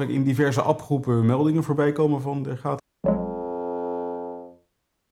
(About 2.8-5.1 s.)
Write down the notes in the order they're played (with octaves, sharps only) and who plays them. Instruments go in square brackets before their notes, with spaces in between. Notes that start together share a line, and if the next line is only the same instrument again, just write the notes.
[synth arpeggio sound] A#1 F#3 G#3 [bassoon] F2